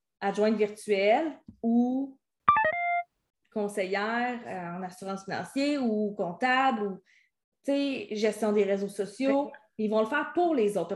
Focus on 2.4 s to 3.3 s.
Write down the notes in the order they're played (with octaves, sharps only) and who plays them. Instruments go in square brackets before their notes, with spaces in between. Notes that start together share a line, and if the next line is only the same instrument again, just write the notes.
[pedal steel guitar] D6
A5
D#5
F5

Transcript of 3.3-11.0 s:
conseillère euh, en assurance financière ou comptable ou gestion des réseaux sociaux. Ils vont le faire pour les autres.